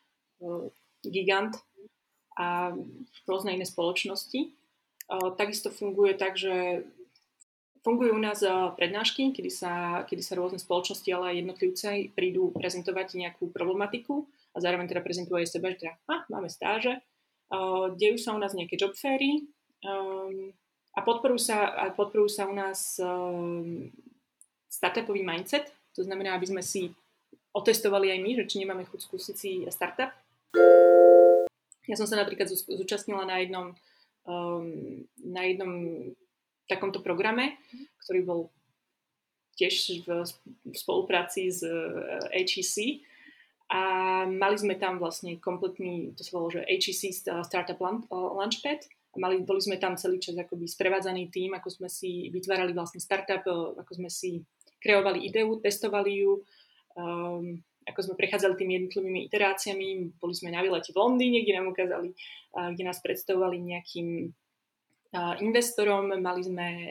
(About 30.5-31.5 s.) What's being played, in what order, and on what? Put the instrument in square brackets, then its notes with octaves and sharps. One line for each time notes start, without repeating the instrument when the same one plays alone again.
[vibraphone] F4 A4 A#4 C5 C#5 F5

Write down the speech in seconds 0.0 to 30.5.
uh, gigant a rôzne iné spoločnosti. Takisto funguje tak, že fungujú u nás prednášky, kedy sa, kedy sa rôzne spoločnosti, ale aj jednotlivce prídu prezentovať nejakú problematiku a zároveň teda prezentujú aj seba, že teda, ah, máme stáže, dejú sa u nás nejaké job fairy um, a podporujú sa, a podporujú sa u nás um, startupový mindset, to znamená, aby sme si otestovali aj my, že či nemáme chuť skúsiť si startup.